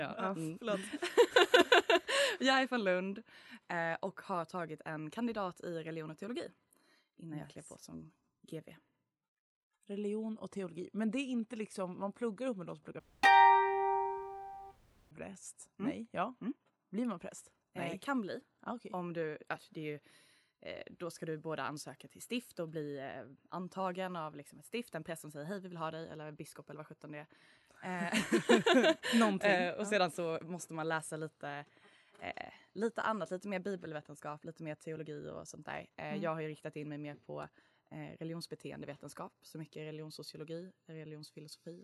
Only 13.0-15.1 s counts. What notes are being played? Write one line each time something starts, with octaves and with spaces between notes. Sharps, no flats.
G4 A#5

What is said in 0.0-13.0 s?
Ja. Ja. Mm. Förlåt. Jag är från Lund eh, och har tagit en kandidat i religion och teologi innan jag Nice. klev på som GV. Religion och teologi. Men det är inte liksom, man pluggar upp med de som pluggar